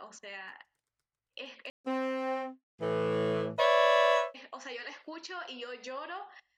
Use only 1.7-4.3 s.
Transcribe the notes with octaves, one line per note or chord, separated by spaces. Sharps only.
C4
A2 E3
B4 C#5 D5 E5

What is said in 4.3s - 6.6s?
o sea, yo la escucho y yo lloro